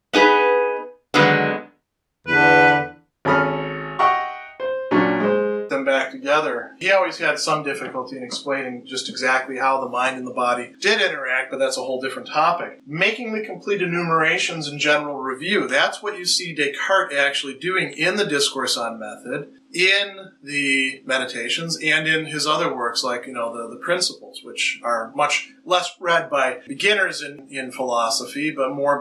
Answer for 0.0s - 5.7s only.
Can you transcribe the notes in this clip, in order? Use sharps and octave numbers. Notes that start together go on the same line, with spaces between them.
B3 D#4 G#4 B4
D3 D#3 F#3 G#3 B3
E2 D3 B4
G#1 C#4 A4 B5 D#6 F6
D#5 E5 F#5 G5 A#5 C#6
C5
A#2 F#3 C#4 D4
G#3 C5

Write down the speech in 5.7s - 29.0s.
them back together. He always had some difficulty in explaining just exactly how the mind and the body did interact, but that's a whole different topic. Making the complete enumerations and general review, that's what you see Descartes actually doing in the Discourse on Method in the meditations and in his other works, like, you know, the, the principles, which are much less read by beginners in, in philosophy, but more